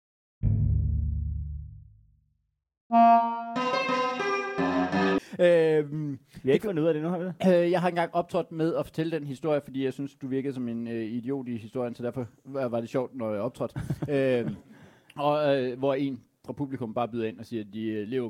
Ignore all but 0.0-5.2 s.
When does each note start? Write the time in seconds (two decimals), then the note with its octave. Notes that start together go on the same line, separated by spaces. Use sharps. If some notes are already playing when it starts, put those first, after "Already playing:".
0.43 G#1 D2
2.93 A#3
3.56 B3
3.73 C5
3.88 B3
4.19 G4
4.58 F2
4.92 F#2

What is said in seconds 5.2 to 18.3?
Øhm, Vi har ikke fundet ud af det nu, har vi det? Øh, jeg har engang optrådt med at fortælle den historie, fordi jeg synes, du virkede som en øh, idiot i historien, så derfor var det sjovt, når jeg optrådte. øh, og øh, hvor en fra publikum bare byder ind og siger, at de øh, lever